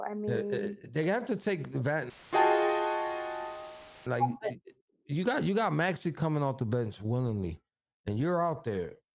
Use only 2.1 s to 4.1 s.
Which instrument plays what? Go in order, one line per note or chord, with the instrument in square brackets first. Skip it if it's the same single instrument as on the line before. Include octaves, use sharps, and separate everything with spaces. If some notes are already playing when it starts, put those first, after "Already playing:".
[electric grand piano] F4 F#4 G#4 D#5 G5 A5